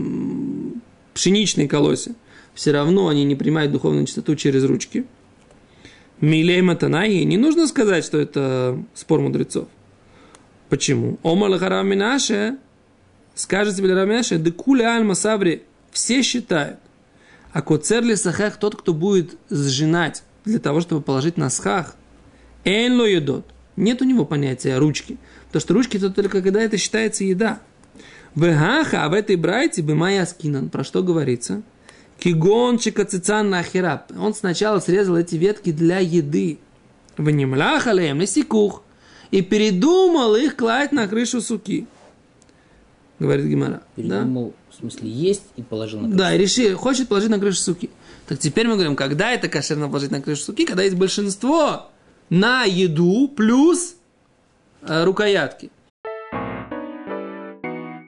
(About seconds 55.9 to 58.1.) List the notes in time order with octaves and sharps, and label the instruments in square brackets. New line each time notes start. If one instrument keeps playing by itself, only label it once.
[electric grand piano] A4 E5
B1 A2 C4 A#4 G#5 C#6
B3 D4 D#4 B4 C#5
G3 C#4 E4 A4 B4 D5
E3 B3 D#4 F#4 C7 C#7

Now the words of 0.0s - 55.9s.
пшеничные колосья, все равно они не принимают духовную чистоту через ручки. Милей Матанаи, не нужно сказать, что это спор мудрецов. Почему? Ома Лахара Минаше, скажет тебе Раминаше, декули альма сабри, все считают. А коцерли сахах, тот, кто будет сжинать для того, чтобы положить на схах, эн едот. Нет у него понятия ручки. Потому что ручки это только когда это считается еда. Вегаха, а в этой брайте бы моя скинан. Про что говорится? Кигончика цицан нахераб. Он сначала срезал эти ветки для еды. В немляхалеем сикух. И передумал их класть на крышу суки. Говорит Гимара. Передумал, да? в смысле, есть и положил на крышу Да, и решил, хочет положить на крышу суки. Так теперь мы говорим, когда это кошерно положить на крышу суки? Когда есть большинство на еду плюс э, рукоятки